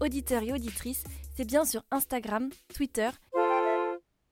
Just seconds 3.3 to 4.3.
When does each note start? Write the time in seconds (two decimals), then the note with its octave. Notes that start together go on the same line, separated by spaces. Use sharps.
3.34 F4 A4 C5 F5
3.48 G5
3.64 E5